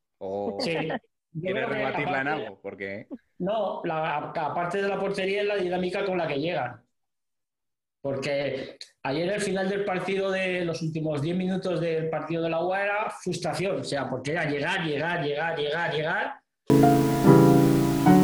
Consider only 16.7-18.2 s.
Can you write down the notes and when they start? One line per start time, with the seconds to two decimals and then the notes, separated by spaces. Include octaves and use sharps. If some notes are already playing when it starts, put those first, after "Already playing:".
Already playing: C#3 E3 A3
16.83 F5
17.24 C#3 E3 G3
18.06 D3 F#3 F#5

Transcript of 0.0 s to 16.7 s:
¿O Sí. Quieres rebatirla en algo? Porque No, la, aparte de la portería es la dinámica con la que llegan. Porque ayer el final del partido de los últimos 10 minutos del partido de la UA era frustración, o sea, porque era llegar, llegar, llegar, llegar, llegar